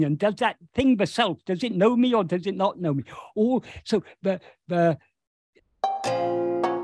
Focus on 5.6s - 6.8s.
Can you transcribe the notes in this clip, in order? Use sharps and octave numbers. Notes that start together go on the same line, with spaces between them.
G5
A#2 C#3 F3 C4
E3 F#3 C#4